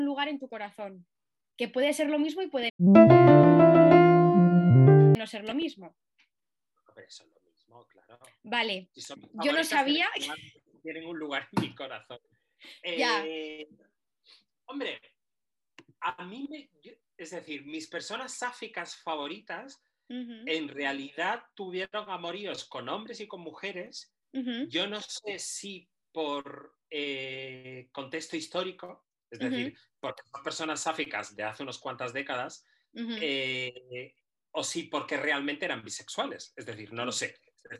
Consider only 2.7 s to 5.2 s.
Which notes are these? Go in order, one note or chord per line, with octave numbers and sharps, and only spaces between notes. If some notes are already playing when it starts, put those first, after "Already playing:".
F3
G3
A3 E4
C3
F4
C3
D4
D3
E3 D4
E4
E4
F4
G3
F3
F3
F3
A#2
C3
D3 G4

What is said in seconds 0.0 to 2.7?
lugar en tu corazón, que puede ser lo mismo y puede